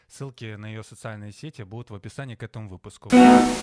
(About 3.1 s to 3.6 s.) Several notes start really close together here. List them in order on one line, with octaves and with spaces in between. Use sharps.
B3 F#4 D#4 A3